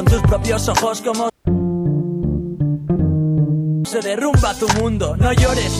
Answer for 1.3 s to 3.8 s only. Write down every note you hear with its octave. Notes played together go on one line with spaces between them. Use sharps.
F#2 F3
D3
D2
D3
F3
F2 D#3
D3